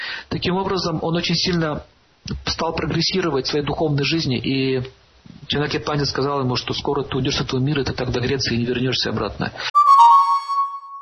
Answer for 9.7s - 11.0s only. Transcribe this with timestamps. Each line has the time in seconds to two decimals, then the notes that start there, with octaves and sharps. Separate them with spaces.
9.75 D6
9.87 C#6
9.98 A#5
10.10 C#6